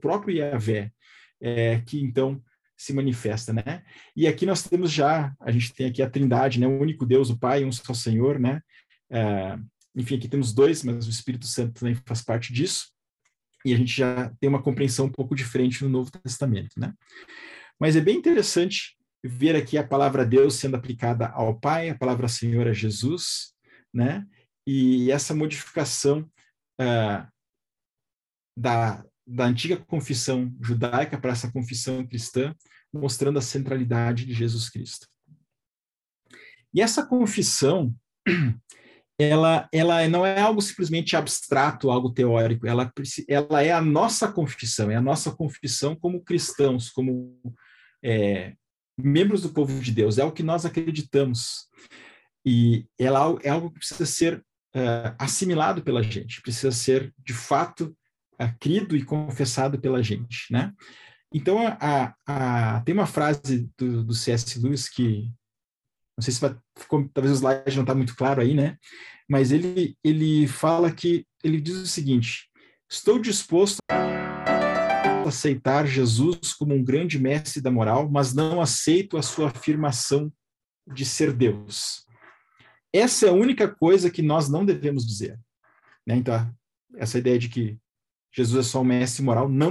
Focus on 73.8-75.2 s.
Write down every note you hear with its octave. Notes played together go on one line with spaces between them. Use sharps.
D2 D3 F#3 E5
D2 D3 F#3 E5
D5
E5
G5
D3 G3 G5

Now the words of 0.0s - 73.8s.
próprio Yahvé, é, que então se manifesta, né? E aqui nós temos já, a gente tem aqui a trindade, né? O único Deus, o Pai, um só Senhor, né? É, enfim, aqui temos dois, mas o Espírito Santo também faz parte disso, e a gente já tem uma compreensão um pouco diferente no Novo Testamento, né? Mas é bem interessante ver aqui a palavra Deus sendo aplicada ao Pai, a palavra Senhor a Jesus, né? E essa modificação uh, da, da antiga confissão judaica para essa confissão cristã, mostrando a centralidade de Jesus Cristo. E essa confissão ela, ela não é algo simplesmente abstrato, algo teórico, ela, ela é a nossa confissão, é a nossa confissão como cristãos, como é, membros do povo de Deus, é o que nós acreditamos. E ela é algo que precisa ser uh, assimilado pela gente, precisa ser, de fato, uh, crido e confessado pela gente, né? Então, a, a, tem uma frase do, do C.S. Lewis que não sei se vai, ficou, talvez o slide não está muito claro aí, né? Mas ele, ele fala que, ele diz o seguinte, estou disposto